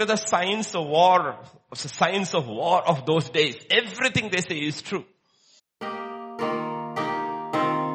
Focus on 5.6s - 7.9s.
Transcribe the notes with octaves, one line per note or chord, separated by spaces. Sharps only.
A#3 G4 D#5
D#3 A#3 F4 A#4
D#3 A#3 D#4 G4
D#3 C4 F4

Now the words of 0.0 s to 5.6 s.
to the science of war, the science of war of those days. Everything they say is true.